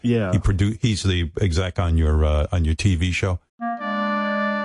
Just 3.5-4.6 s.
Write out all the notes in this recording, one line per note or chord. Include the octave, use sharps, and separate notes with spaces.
A#3
G#3 D4 D5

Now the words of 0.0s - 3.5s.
Yeah. He produ- he's the exec on your, uh, on your TV show.